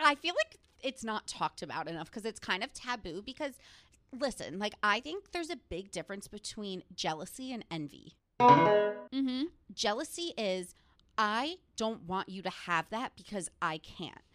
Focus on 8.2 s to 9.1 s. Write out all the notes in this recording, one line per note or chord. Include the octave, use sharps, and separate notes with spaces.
B3
D3
E3
G#3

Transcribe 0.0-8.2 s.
I feel like it's not talked about enough because it's kind of taboo. Because listen, like I think there's a big difference between jealousy and envy.